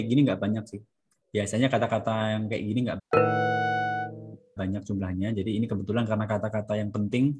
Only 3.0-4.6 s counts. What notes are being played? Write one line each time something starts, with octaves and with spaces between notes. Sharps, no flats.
A2 D#3 A#4 B4 F#5